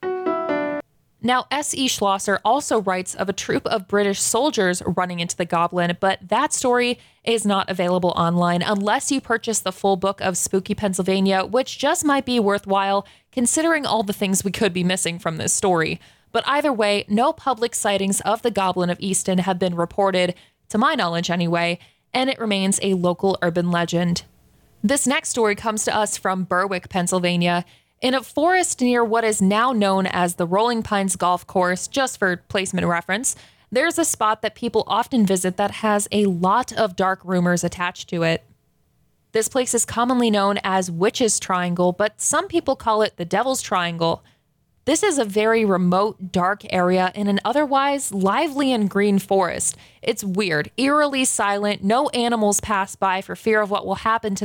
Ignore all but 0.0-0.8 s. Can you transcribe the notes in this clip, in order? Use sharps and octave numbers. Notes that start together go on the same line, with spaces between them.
F#4
E4
D4